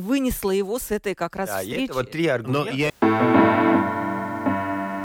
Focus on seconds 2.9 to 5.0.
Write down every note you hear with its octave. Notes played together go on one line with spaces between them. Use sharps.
A2
B2
G2
A2
G2
G2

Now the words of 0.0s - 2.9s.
вынесла его с этой как раз да, встречи. Это вот три аргумента. Но я